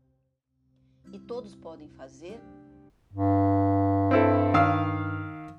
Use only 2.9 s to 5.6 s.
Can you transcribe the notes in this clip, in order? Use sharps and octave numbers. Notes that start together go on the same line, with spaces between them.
G2
C4 E4 A4
D#3 F5 E6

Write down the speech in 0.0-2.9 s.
E todos podem fazer?